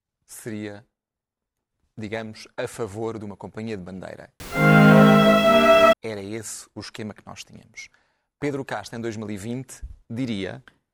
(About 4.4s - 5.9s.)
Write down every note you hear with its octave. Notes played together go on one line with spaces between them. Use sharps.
D#3 G#3 C4 F5
E5
G3 A#3 D4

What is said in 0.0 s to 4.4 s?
seria digamos, a favor de uma companhia de bandeira.